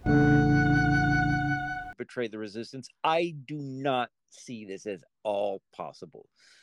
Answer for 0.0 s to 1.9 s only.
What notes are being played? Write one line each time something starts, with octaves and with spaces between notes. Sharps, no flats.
A1 C#3 A3 D4 F#5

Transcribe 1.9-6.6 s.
betrayed the resistance, I do not see this as all possible.